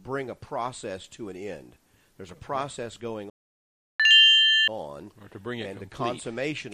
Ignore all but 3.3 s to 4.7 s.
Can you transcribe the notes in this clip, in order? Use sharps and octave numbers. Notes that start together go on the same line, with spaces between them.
A6
F7
G7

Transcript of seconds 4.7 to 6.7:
on, Or to bring it and the consummation